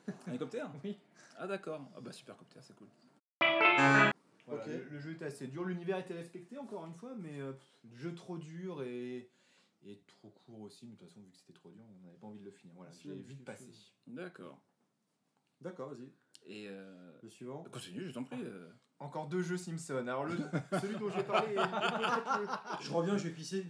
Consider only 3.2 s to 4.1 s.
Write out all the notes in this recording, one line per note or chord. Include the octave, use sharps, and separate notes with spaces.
E4 D5
F4 A4
C#3
G#3 E4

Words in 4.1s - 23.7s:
Voilà, Ok. le, le jeu était assez dur, l'univers était respecté encore une fois, mais euh, le jeu trop dur et, et trop court aussi, mais de toute façon vu que c'était trop dur, on n'avait pas envie de le finir. Voilà, C'est j'ai vite passé. D'accord. D'accord, vas-y. Et euh... Le suivant. continue, je t'en prie. euh. Encore deux jeux Simpson. Alors le, celui dont je vais parler, est peut-être Je reviens, je vais pisser.